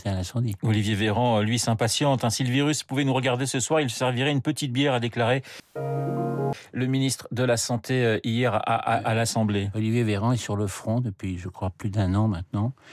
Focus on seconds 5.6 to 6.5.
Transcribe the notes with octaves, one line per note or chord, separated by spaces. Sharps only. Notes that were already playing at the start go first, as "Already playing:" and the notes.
C#3 A#4 D#5
D#4
F3 A#3
F4
C#3 G#4